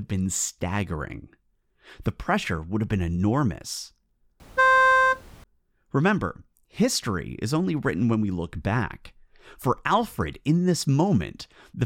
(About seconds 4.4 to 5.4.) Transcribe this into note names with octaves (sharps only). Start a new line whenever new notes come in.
C5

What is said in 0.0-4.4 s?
have been staggering. The pressure would have been enormous.